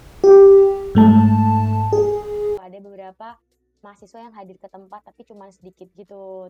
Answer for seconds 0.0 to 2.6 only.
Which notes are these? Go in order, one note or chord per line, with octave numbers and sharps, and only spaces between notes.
G4
G#2 A3 A5
G#4